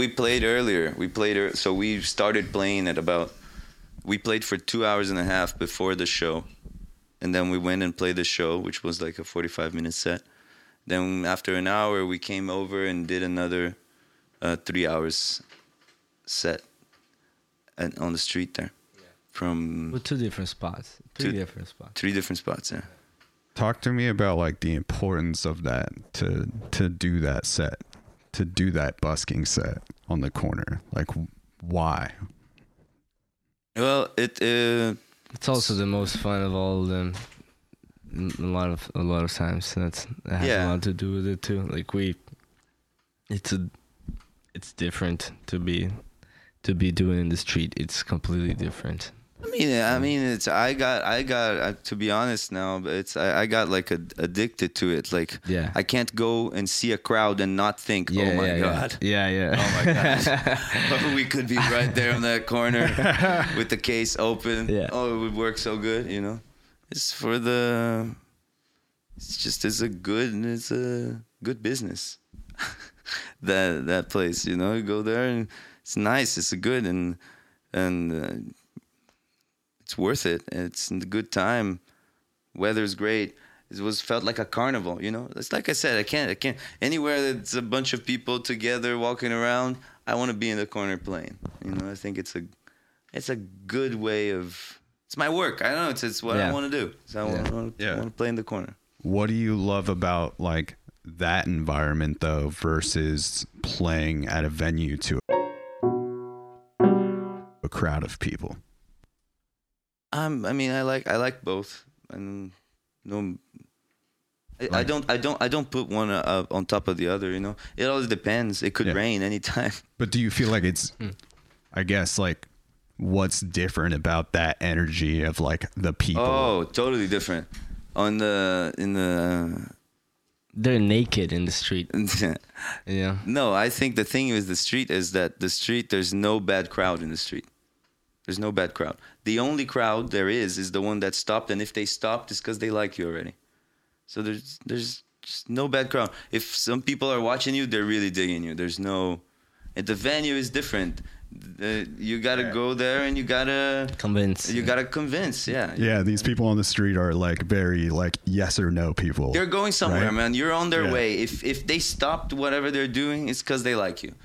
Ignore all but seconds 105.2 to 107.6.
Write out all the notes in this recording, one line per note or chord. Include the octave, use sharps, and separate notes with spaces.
C5 C#5 A#5
B2
B2 G3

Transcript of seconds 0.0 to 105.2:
We played earlier. We played ear- so we started playing at about we played for 2 hours and a half before the show. And then we went and played the show, which was like a 45 minute set. Then after an hour we came over and did another uh, 3 hours set and on the street there. From With two different spots. Three Two- different spots. three different spots there. Talk to me about like the importance of that to to do that set, to do that busking set on the corner. Like why? Well, it uh, It's also the most fun of all of them. a lot of a lot of times that's that has Yeah. a lot to do with it too. Like we, it's a, it's different to be, to be doing in the street. It's completely different. I mean, I mean, it's I got I got uh, to be honest now, but it's I, I got like a, addicted to it. Like, Yeah. I can't go and see a crowd and not think, oh my yeah, god, Yeah, yeah. oh my god, we could be right there in that corner with the case open. Yeah. Oh, it would work so good, you know. It's for the. It's just it's a good and it's a good business. that that place, you know, you go there and it's nice. It's a good and and. Uh, it's worth it. It's a good time. Weather's great. It was felt like a carnival, you know. It's like I said, I can't, I can't anywhere that's a bunch of people together walking around. I want to be in the corner playing. You know, I think it's a, it's a good way of. It's my work. I don't know. It's it's what I want to do. So I Yeah. want, Yeah. I want to play in the corner. What do you love about like that environment though versus playing at a venue to